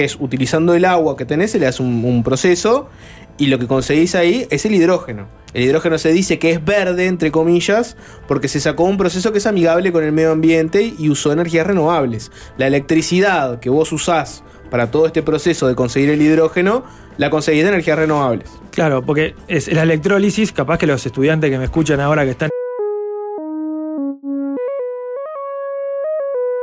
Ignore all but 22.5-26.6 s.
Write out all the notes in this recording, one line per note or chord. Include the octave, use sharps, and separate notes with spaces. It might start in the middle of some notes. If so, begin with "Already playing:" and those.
Already playing: B4
G#4
D#4
C#4
C#4
B4
C#5
B4
C#5
D#5
C#5
D#5
C#5
B4